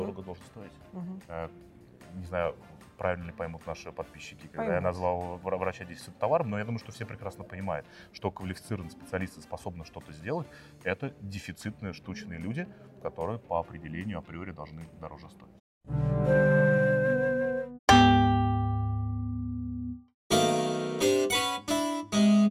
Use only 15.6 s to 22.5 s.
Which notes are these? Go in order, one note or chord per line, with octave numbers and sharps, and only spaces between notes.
B1 D3 G3
C5
B3
D2 G#2 B3 G4
B1 D#3 A3 A#3 G5 D6
C3 D4 C5
C#4 B4 F#5
D4 E4
C3 G#3